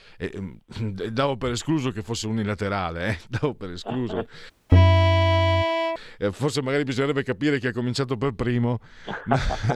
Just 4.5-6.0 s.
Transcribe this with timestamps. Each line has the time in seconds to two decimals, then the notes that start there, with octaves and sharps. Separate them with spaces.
4.72 F#2 E4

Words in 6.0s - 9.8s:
Eh, forse magari bisognerebbe capire chi ha cominciato per primo,